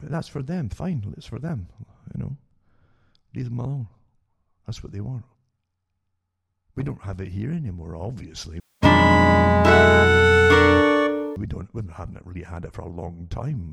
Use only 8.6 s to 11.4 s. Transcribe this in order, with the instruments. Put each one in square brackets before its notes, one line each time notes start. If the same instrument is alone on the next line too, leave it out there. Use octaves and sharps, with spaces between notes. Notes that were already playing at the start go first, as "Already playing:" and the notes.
[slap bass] F2 B2 F#3 [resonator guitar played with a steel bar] D#3 F3 D4 [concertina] G#3 [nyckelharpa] B5
[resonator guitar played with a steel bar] E4 F#4 E5 [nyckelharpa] A4 F#5
[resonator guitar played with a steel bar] D4 A#4 [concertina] D5 C#6